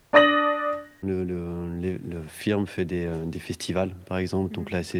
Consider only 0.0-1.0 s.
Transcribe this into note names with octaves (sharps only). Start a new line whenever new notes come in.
D4 D5 D#6 A#6 F#7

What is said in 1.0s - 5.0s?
Le, le, firme fait des, euh, des, festivals, par exemple, donc là,